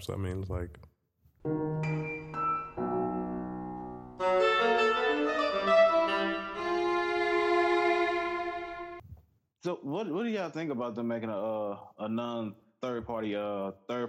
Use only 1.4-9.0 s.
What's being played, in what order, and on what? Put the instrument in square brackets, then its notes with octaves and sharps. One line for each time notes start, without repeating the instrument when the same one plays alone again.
[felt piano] D#3
D7
E6
B1
[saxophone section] F#3
A4
A#3
A4
B3
D4
D#5
D5
G3
E5
E4
G3
[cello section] F4 [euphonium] G#4